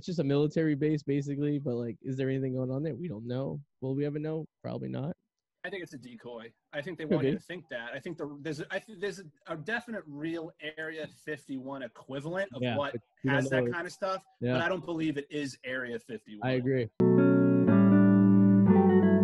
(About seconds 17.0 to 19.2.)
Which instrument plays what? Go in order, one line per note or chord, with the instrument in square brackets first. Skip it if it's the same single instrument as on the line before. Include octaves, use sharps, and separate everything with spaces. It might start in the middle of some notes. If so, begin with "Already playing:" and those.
Already playing: [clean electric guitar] B2 F#3 A3
C#4
A2 G3 C#4
D4
G2 F#3 A3
G4
F#4
E4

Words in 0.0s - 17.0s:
It's just a military base basically, but like, is there anything going on there? We don't know. Will we ever know? Probably not. I think it's a decoy. I think they want you to think that. I think the there's a, I think there's a, a definite real Area 51 equivalent of Yeah, what but we don't has that kind of stuff, Yeah. but I don't believe it is Area 51. I agree.